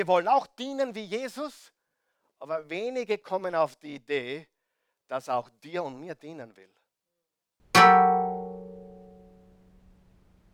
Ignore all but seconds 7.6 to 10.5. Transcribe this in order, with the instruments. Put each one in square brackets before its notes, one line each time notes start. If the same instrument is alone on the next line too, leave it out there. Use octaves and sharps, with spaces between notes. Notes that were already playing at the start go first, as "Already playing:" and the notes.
[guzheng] F#3 G4 A4 A#4 B5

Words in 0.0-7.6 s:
Wir wollen auch dienen wie Jesus, aber wenige kommen auf die Idee, dass auch dir und mir dienen will.